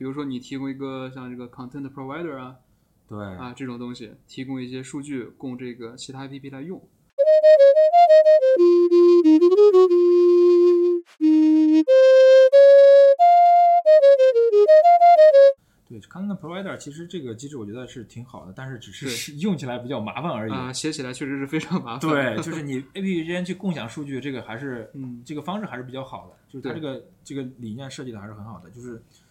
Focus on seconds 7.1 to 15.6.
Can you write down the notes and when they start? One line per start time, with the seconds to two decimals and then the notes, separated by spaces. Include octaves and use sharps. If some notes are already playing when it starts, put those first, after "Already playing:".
7.19 C#5
7.25 D#5
7.42 D#5
7.58 C#5
7.75 D#5
7.92 F5
8.08 D#5
8.25 D#5
8.41 C5
8.58 F4
8.90 F4
9.24 D#4
9.40 F4
9.50 F#4
9.56 G#4
9.72 F#4
9.89 F4
11.21 D#4
11.87 C5
12.53 C#5
13.19 F5
13.85 D#5
14.01 C#5
14.18 C5
14.34 A#4
14.51 G#4
14.67 D#5
14.83 F5
15.00 F5
15.17 D#5
15.33 C#5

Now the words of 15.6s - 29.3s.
对，Content Provider 其实这个机制我觉得是挺好的，但是只是用起来比较麻烦而已。啊，写起来确实是非常麻烦。对， 就是你 APP 之间去共享数据，这个还是，嗯，这个方式还是比较好的。就是它这个这个理念设计的还是很好的，就是